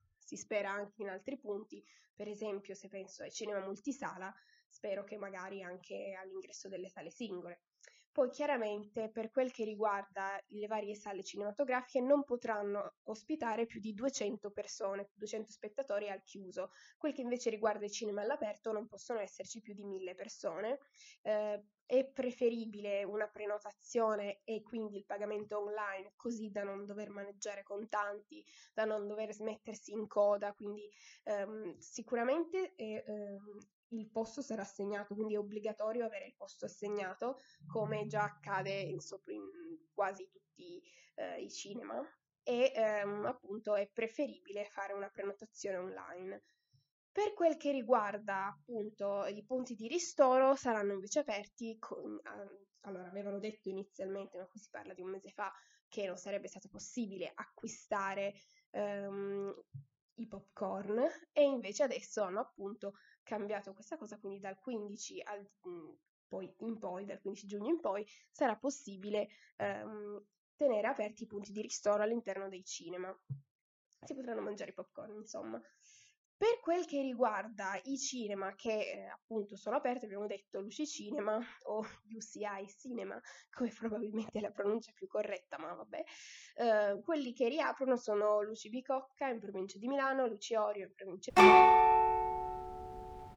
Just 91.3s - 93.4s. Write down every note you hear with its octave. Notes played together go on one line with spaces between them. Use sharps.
F#4 A4 D6